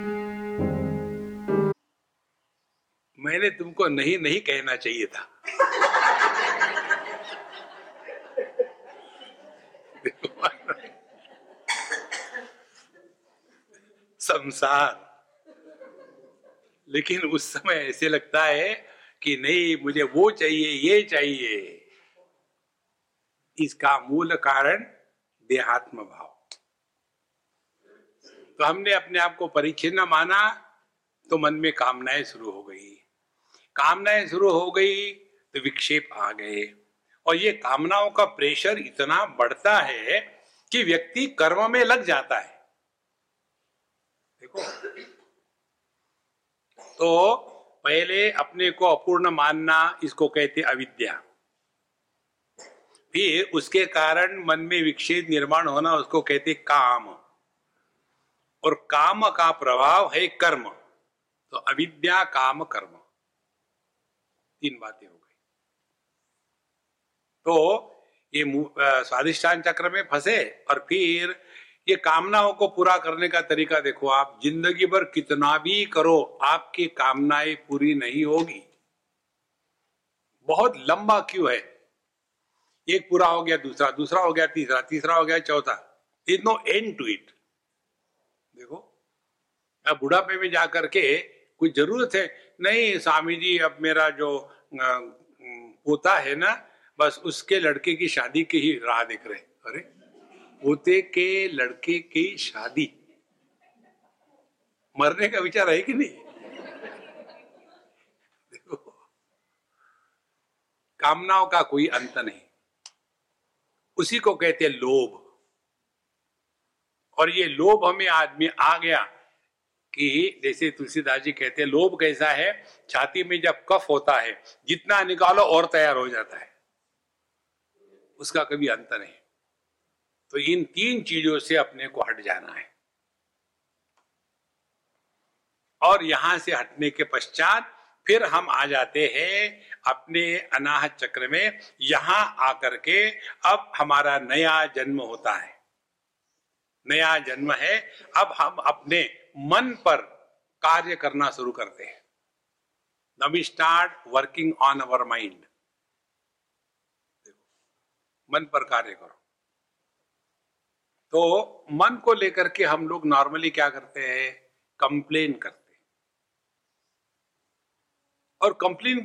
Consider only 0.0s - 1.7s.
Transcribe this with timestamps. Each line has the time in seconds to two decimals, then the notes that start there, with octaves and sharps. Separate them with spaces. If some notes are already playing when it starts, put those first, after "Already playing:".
Already playing: G#3
0.58 F2 D#3 G3 C4
1.48 D#3 G3 G#3